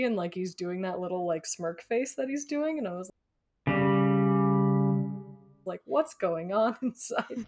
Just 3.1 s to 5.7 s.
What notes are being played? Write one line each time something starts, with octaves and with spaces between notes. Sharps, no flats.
C#3 G3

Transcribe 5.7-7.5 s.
like what's going on inside